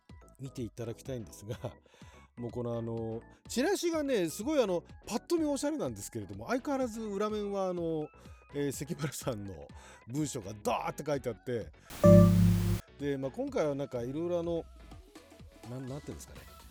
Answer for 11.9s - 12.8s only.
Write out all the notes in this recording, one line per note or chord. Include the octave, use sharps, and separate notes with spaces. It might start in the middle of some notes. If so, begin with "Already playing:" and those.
G#1 G#2 F3 D5